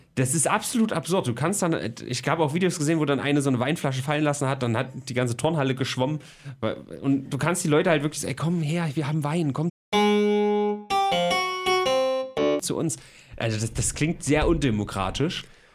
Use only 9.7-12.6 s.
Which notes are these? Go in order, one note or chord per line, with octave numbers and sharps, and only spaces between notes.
G#3
G4
F3
F#4
F#4
C4
D2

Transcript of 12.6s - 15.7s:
zu uns. Also das, das klingt sehr undemokratisch.